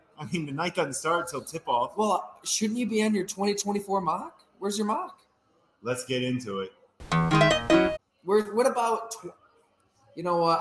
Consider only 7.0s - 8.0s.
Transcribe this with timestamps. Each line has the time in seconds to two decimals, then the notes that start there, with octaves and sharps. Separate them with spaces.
7.12 E2
7.31 D#3 G#3 D#4
7.41 E5
7.50 A#2 D#5
7.70 F#3 C#4 E4 D#5